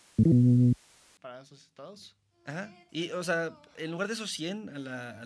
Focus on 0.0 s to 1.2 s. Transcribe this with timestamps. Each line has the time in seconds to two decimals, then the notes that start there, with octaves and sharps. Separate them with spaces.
0.18 A2
0.25 E3
0.32 B2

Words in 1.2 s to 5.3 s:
para esos estados. Ajá. Y, o sea, en lugar de esos 100 a la, a